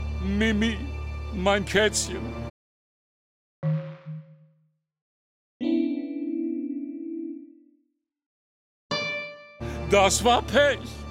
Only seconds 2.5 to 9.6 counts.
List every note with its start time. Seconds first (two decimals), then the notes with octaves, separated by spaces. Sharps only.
3.63 D#3
5.61 B3 C#4 D4 E4
8.91 D5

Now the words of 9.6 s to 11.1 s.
das war Pech.